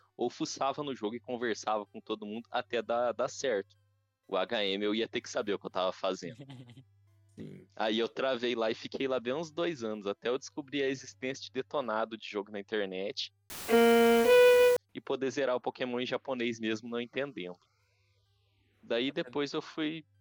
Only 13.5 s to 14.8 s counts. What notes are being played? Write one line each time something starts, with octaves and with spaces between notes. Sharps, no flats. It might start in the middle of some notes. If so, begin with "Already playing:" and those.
A#3
B4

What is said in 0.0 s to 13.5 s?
ou fuçava no jogo e conversava com todo mundo até dar, dar certo. O HM eu ia ter que saber o que eu tava fazendo. Sim. Aí eu travei lá e fiquei lá bem uns dois anos, até eu descobrir a existência de detonado de jogo na internet